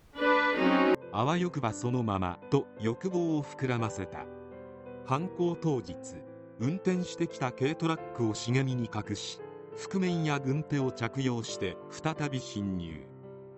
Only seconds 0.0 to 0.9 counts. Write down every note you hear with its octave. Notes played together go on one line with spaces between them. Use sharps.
D4 B4
F#3 C4 C#4 D#4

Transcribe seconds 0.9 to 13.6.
あわよくばそのままと欲望を膨らませた。犯行当日運転してきた軽トラックを茂みに隠し覆面や軍手を着用して再び侵入。